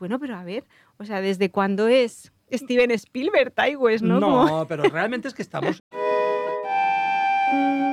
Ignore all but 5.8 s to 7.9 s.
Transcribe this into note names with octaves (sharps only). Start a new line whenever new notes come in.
G#4 B4 D#5
G5 A5
C#4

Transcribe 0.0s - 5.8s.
bueno, pero a ver, o sea, ¿desde cuándo es? Steven Spielberg, Taiwes, ¿no? No, pero realmente es que estamos